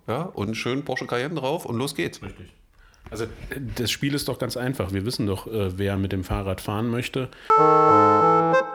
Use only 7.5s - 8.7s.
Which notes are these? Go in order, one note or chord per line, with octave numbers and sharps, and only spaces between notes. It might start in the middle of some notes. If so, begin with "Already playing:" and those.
Already playing: A4
D#3
G#2
E3
C5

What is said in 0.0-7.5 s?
Ja? Und schön Porsche Cayenne drauf und los geht's. Richtig. Also das Spiel ist doch ganz einfach. Wir wissen doch, äh, wer mit dem Fahrrad fahren möchte,